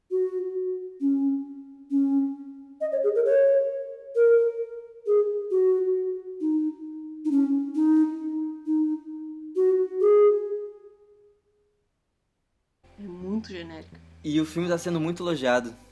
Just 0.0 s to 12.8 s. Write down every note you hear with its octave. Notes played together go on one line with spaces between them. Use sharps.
F#4
C#4
C#4
D#5
C#5
G#4
A#4
C#5
A#4
G#4
F#4
D#4
D#4
C#4
D#4
D#4
F#4
G#4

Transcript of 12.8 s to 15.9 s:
É muito genérica. E o filme tá sendo muito elogiado.